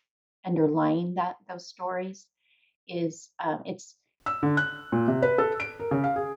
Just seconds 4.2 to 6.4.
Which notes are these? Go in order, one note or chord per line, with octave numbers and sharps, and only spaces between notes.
E6
D3
F#6
A#2
C3
B4
A4
D7
A#4
C#3
F5
G#4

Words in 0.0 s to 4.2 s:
underlying that those stories is um, it's